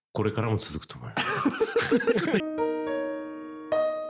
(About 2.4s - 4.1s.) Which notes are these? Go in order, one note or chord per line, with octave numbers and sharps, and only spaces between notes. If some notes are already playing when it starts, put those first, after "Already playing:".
Already playing: D#4
A#4
C#5
D#5